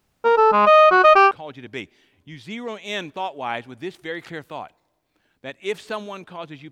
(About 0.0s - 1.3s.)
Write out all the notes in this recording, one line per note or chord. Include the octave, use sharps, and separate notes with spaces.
A#4
A4
G#3
D#5
F#4
D#5
G4